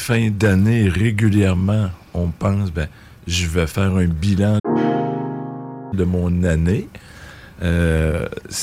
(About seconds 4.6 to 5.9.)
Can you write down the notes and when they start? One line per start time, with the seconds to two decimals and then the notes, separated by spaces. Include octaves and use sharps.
4.64 C3 D#3 A#3 F4 G#4